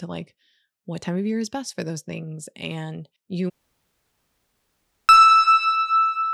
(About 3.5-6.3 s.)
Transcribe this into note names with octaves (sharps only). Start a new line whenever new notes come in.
E6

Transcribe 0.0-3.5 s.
to like what time of year is best for those things. And you